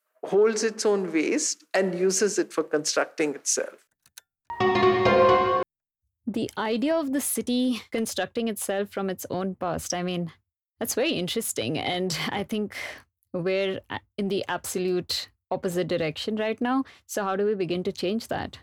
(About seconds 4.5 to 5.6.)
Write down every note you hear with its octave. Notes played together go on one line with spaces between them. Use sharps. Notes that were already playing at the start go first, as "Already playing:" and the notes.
Already playing: A#5
F#4
F4
F#4
F4 C5
F#4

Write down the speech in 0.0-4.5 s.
holds its own waste and uses it for constructing itself.